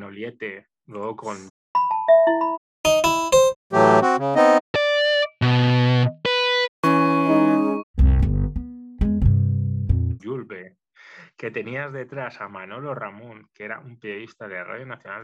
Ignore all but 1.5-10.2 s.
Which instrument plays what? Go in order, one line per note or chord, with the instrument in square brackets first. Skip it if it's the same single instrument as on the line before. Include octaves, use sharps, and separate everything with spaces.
[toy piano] B5
A5
E5
E4
B5
[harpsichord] D#4
E4
C5
[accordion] A2 E3 F#3 A3 G4
C4 F#4
C#3
B3 C4 D#4 D#5
[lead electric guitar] D5
B2
B4
[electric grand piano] E3 [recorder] C#4 [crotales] C#6
[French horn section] G#3 D#4
[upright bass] C2 F2
G1 G2
B3
E2 G#3
G2 C3
F2 A#2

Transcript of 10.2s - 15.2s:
Yulbe, que tenías detrás a Manolo Ramón, que era un periodista de Radio Nacional